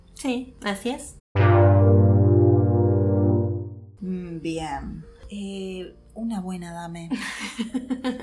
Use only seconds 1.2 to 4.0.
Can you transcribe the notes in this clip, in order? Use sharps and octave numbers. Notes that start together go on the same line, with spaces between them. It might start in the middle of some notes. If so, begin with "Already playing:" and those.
G2 A#2